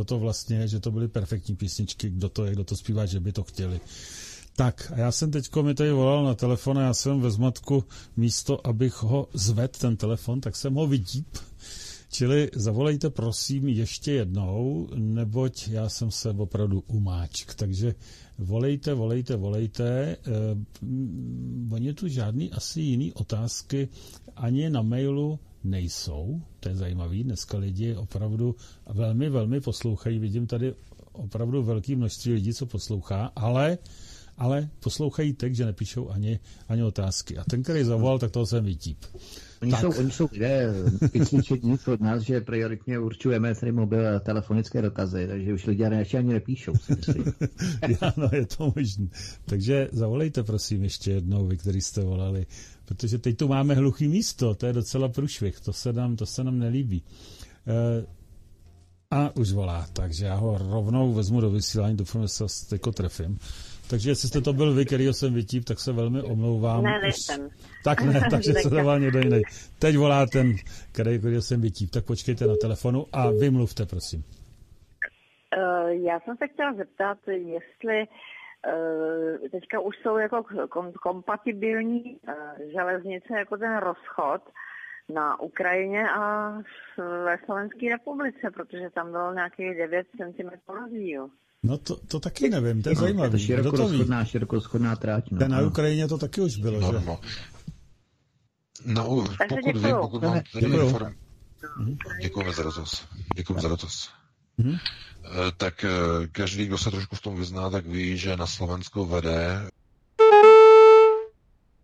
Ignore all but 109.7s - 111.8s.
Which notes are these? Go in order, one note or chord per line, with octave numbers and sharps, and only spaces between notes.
A4
G#4
A4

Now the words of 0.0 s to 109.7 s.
to vlastně, že to byly perfektní písničky, kdo to je, kdo to zpívá, že by to chtěli. Tak, a já jsem teďko mi tady volal na telefon a já jsem ve zmatku místo, abych ho zved ten telefon, tak jsem ho vidíp. Čili zavolejte prosím ještě jednou, neboť já jsem se opravdu umáčk. Takže volejte, volejte, volejte. Eh, oni tu žádný asi jiný otázky ani na mailu nejsou. To je zajímavý. Dneska lidi opravdu velmi, velmi poslouchají. Vidím tady opravdu velké množství lidí, co poslouchá, ale ale poslouchají tak, že nepíšou ani, ani otázky. A ten, který zavolal, tak toho jsem vytíp. Oni tak. jsou, oni jsou lidé vycvičení od nás, že prioritně určujeme tedy mobil a telefonické dotazy, takže už lidé ještě ani nepíšou, myslím. ano, je to možné. Takže zavolejte prosím ještě jednou, vy, který jste volali, protože teď tu máme hluchý místo, to je docela průšvih, to se nám, to se nám nelíbí. E, a už volá, takže já ho rovnou vezmu do vysílání, doufám, že se teď trefím. Takže jestli jste to byl vy, který jsem vytíp, tak se velmi omlouvám. Ne, nejsem. Tak ne, takže se dával někdo jiný. Teď volá ten, který, který jsem vytíp. Tak počkejte na telefonu a vymluvte, prosím. Uh, já jsem se chtěla zeptat, jestli uh, teďka už jsou jako kom- kompatibilní uh, železnice jako ten rozchod na Ukrajině a ve Slovenské republice, protože tam bylo nějakých 9 cm rozdíl. No to, to taky nevím, to je no, zajímavé. To široko rozchodná, široko rozchodná tráť. No. Ten na Ukrajině to taky už bylo, no, že? No. No, Takže pokud vím, pokud mám tedy inform... Děkujeme za dotaz. Děkujeme za dotaz. Mm-hmm. Tak eh, každý, kdo se trošku v tom vyzná, tak ví, že na Slovensku vede